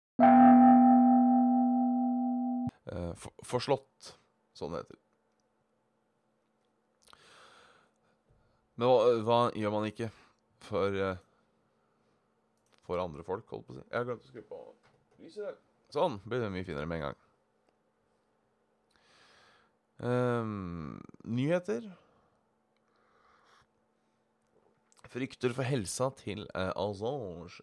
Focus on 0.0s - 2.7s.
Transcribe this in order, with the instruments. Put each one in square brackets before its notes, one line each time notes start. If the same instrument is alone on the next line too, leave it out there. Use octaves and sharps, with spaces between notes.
[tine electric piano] B3 E5 F5 G5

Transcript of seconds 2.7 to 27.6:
for, forslått, sånn det heter. Men hva, hva, gjør man ikke for For andre folk, holdt på å si. Jeg har glemt å skru på lyset. Sånn. Blir det mye finere med en gang. Um, nyheter. Frykter for helsa til uh, Assange.